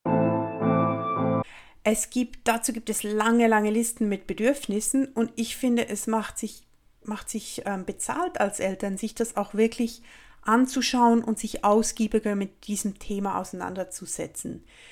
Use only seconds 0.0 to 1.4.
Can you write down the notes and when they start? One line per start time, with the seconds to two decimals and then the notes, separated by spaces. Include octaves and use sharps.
0.05 A2 E3 C4 A5
0.33 A5
0.60 A2 E3 C4 D6
0.88 D6
1.16 A2 E3 C4 D6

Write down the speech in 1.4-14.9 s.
Es gibt, dazu gibt es lange, lange Listen mit Bedürfnissen und ich finde, es macht sich macht sich ähm, bezahlt als Eltern, sich das auch wirklich anzuschauen und sich ausgiebiger mit diesem Thema auseinanderzusetzen.